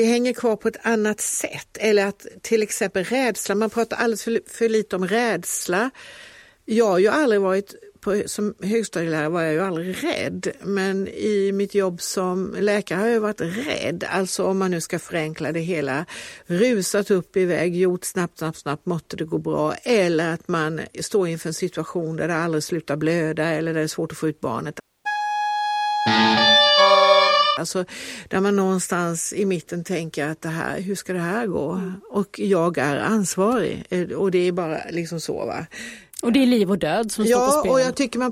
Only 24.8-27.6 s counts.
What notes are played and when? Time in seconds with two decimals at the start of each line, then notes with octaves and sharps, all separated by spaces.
25.06 G#5
26.07 A2
26.38 D5
26.78 G3 C#5 C#6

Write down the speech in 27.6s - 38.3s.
Alltså där man någonstans i mitten tänker att det här, hur ska det här gå? Mm. Och jag är ansvarig och det är bara liksom så. va och det är liv och död som ja, står på spel. Ja, och jag tycker man